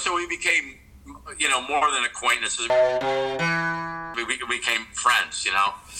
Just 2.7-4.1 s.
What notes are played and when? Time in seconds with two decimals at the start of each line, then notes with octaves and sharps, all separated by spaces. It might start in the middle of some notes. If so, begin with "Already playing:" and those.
Already playing: B2
3.01 C3
3.39 E3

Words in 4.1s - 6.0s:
We, we became friends, you know.